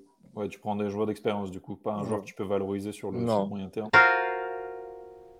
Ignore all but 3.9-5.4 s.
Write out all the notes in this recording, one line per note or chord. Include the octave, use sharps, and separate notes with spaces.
F4 F#4 A#4 C5 F5